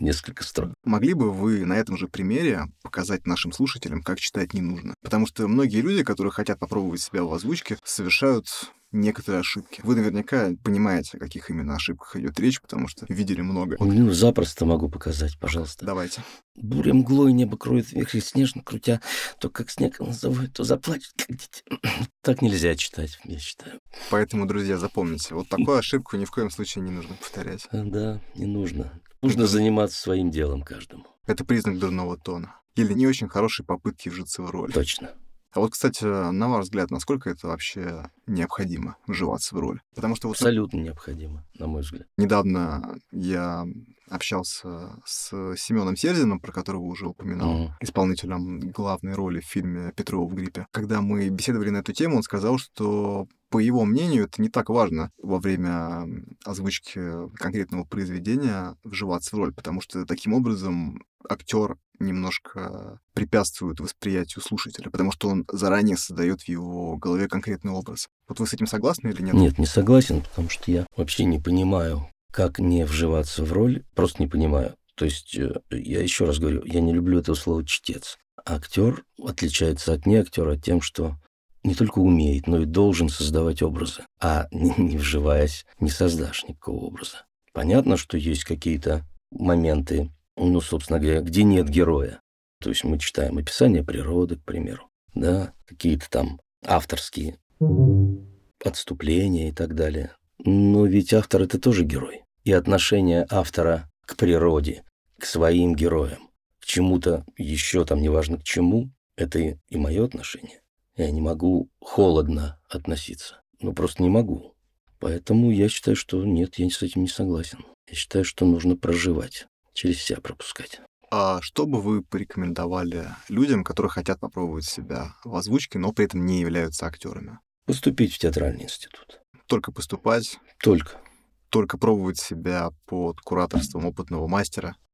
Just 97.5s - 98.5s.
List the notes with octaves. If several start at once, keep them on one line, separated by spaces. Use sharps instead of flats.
D#3
F#2
C3
G2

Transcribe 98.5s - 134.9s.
отступления и так далее. Но ведь автор— это тоже герой. И отношение автора к природе, к своим героям, к чему-то еще там, неважно к чему, это и мое отношение. Я не могу холодно относиться. Ну, просто не могу. Поэтому я считаю, что нет, я с этим не согласен. Я считаю, что нужно проживать, через себя пропускать. А что бы вы порекомендовали людям, которые хотят попробовать себя в озвучке, но при этом не являются актерами? Поступить в театральный институт. Только поступать, Только. только пробовать себя под кураторством опытного мастера,